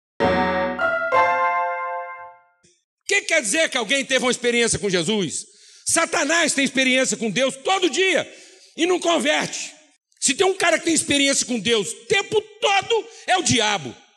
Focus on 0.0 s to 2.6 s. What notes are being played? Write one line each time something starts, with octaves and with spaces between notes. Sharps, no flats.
E2 F#3
E5 F6
C5 F5 A5